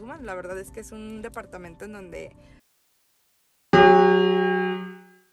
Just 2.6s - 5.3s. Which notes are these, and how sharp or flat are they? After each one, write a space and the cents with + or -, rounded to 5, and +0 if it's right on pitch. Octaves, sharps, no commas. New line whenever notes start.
F#3 +0 G4 +45